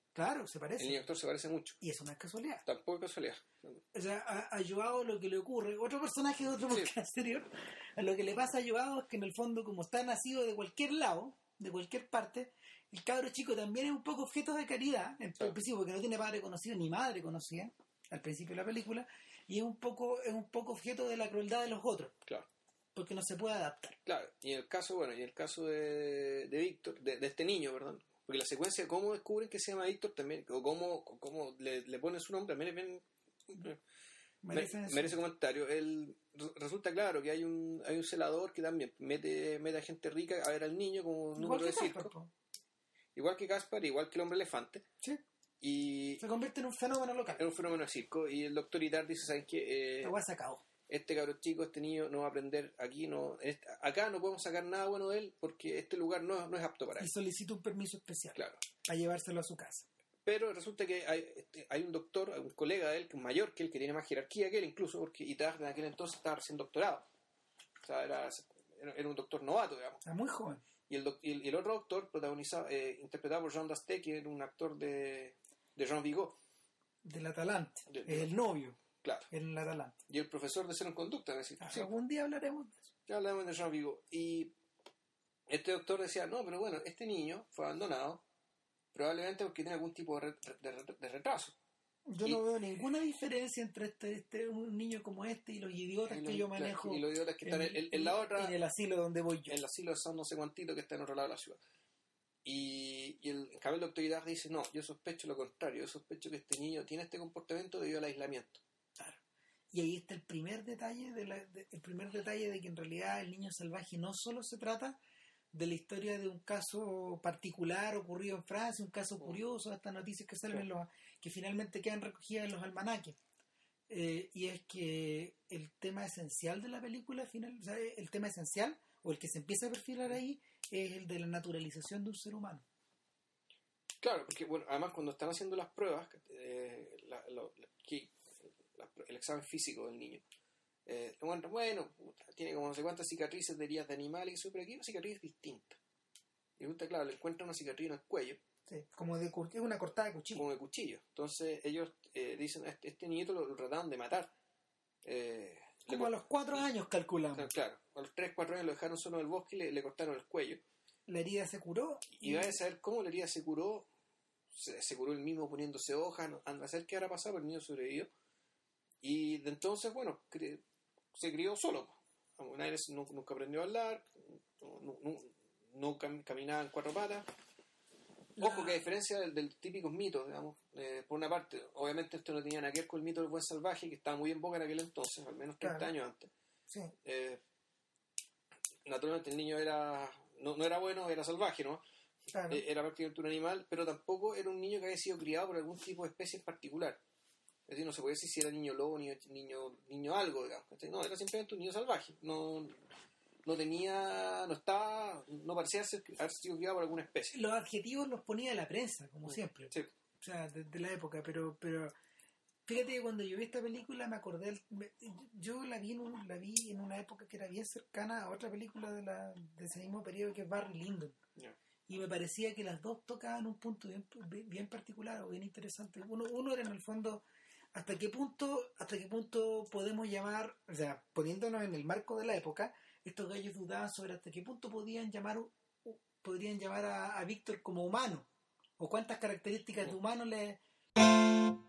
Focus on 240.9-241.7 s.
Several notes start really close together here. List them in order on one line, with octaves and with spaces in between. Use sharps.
A3 F4 C5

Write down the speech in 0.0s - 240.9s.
Claro, se El parece. niño actor se parece mucho. Y eso no es casualidad. Tampoco es casualidad. O sea, a, a Joao lo que le ocurre, otro personaje de otro Sí. podcast anterior, lo que le pasa a Joao es que en el fondo, como está nacido de cualquier lado, de cualquier parte, el cabro chico también es un poco objeto de caridad, en Claro. principio, porque no tiene padre conocido ni madre conocida al principio de la película, y es un poco, es un poco objeto de la crueldad de los otros, Claro. porque no se puede adaptar. Claro, y en el caso, bueno, y en el caso de, de Víctor, de, de este niño, perdón, porque la secuencia de cómo descubren que se llama Víctor también, o cómo, cómo le, le ponen su nombre, también es bien, Merece merece comentario. El, re- resulta claro que hay un, hay un celador que también mete, mete a gente rica a ver al niño como un número de circo, igual que Gaspar, igual que el hombre elefante, Sí, y se convierte en un fenómeno local. es un fenómeno de circo, y el doctor Itar dice, ¿saben qué? Eh, se acabó. Este cabro chico, este niño no va a aprender aquí, no, este- acá no podemos sacar nada bueno de él porque este lugar no, no es apto para Y él. solicita un permiso especial Claro. para llevárselo a su casa. Pero resulta que hay, este, hay un doctor, un colega de él, que es mayor que él, que tiene más jerarquía que él, incluso porque Itar en aquel entonces estaba recién doctorado. O sea, era, era- era un doctor novato, digamos. Está muy joven. Y el, doc- y el, y el otro doctor, protagonizado, eh, interpretado por Jean Dasté, que era un actor de, de Jean Vigo, Del Atalante. De- el novio claro. en el Atalante. Y el profesor de Cero en Conducta, es decir, sí, Algún día hablaremos de eso. Ya hablamos de Jean Vigo. Y este doctor decía, no, pero bueno, este niño fue abandonado probablemente porque tiene algún tipo de, de re- de retraso. Yo Y- no veo ninguna diferencia entre este, este- un niño como este y los idiotas Y que yo manejo y los idiotas que están en- la otra- en el asilo donde voy yo. En el asilo de San no sé cuantito que está en otro lado de la ciudad. Y, y el, el doctor Hidalgo dice, no, yo sospecho lo contrario, yo sospecho que este niño tiene este comportamiento debido al aislamiento. Claro. Y ahí está el primer detalle de la- de- el primer detalle de que en realidad el niño salvaje no solo se trata de la historia de un caso particular ocurrido en Francia, un caso curioso, estas noticias que salen en los, que finalmente quedan recogidas en los almanaques. Eh, y es que el tema esencial de la película, final, o sea, el tema esencial, o el que se empieza a perfilar ahí, es el de la naturalización de un ser humano. Claro, porque bueno, además cuando están haciendo las pruebas, eh, la- que- la- el examen físico del niño, eh, bueno, puta, tiene como no sé cuántas cicatrices de heridas de animales y eso, pero aquí hay una cicatriz distinta. Y resulta, claro, le encuentran una cicatriz en el cuello, Sí, como de una cortada de cuchillo. como de cuchillo. Entonces ellos eh, dicen, este, este nieto lo, lo trataban de matar. Eh, le Como a los cuatro años calculamos. Claro, a los 3, 4 años lo dejaron solo en el bosque y le, le cortaron el cuello. La herida se curó Y vaya a saber cómo la herida se curó. Se, se curó el mismo poniéndose hojas, anda a saber qué habrá pasado, pero el niño sobrevivió. Y de entonces, bueno, cre- se crió solo. Vez nu- nunca aprendió a hablar, no, no- no- no cam- caminaba en cuatro patas. Ojo que a diferencia del, del típico mito, digamos, eh, por una parte, obviamente esto no tenía nada que ver con el mito del buen salvaje, que estaba muy en boga en aquel entonces, al menos 30 Claro. años antes. Sí, Eh, naturalmente el niño era no, no era bueno, era salvaje, ¿no? claro. Eh, Era prácticamente un animal, pero tampoco era un niño que había sido criado por algún tipo de especie en particular. Es decir, no se puede decir si era niño lobo, niño, niño, niño algo, digamos. No, era simplemente un niño salvaje. No, no tenía, no estaba, no parecía ser, haber sido criado por alguna especie. Los adjetivos los ponía la prensa, como siempre. Sí, O sea, de, de la época, pero pero fíjate que cuando yo vi esta película me acordé, del- me- yo la vi, en un- la vi en una época que era bien cercana a otra película de, la, de ese mismo periodo que es Barry Lyndon. Y me parecía que las dos tocaban un punto bien, bien particular o bien interesante. Uno, uno era en el fondo hasta qué punto hasta qué punto podemos llamar, o sea, poniéndonos en el marco de la época, estos gallos dudaban sobre hasta qué punto podían llamar podrían llamar a, a Víctor como humano o cuántas características de humano le,